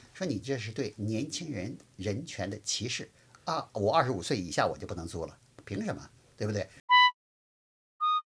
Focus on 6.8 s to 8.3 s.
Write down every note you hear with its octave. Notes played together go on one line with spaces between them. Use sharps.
B5
D#6